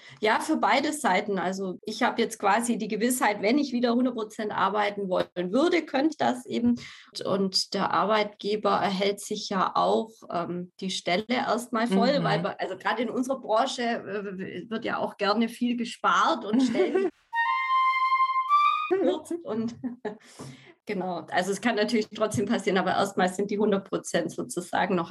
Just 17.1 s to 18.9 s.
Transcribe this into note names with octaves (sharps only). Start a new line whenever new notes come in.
A#5
C6
D6
D#6